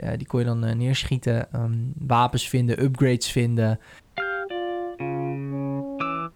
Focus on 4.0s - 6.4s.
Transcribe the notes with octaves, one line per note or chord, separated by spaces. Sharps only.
G4 F5 F6 G6
F4 D5
C#3 F4
C#4
E3 D6 E6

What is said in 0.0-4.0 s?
Uh, die kon je dan uh, neerschieten, um, wapens vinden, upgrades vinden...